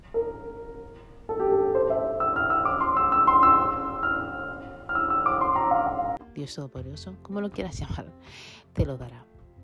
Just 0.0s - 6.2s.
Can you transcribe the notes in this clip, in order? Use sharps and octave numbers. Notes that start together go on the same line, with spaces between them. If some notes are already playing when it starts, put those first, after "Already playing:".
A#4
A4
G4
A4
A4
C5
E5
E6
F6
E6
D6
C6
E6
E6
C6
E6
F6
F6
E6
E6
D6
C6
A#5
F5
F5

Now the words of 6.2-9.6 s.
Dios Todopoderoso, como lo quieras llamar, te lo dará.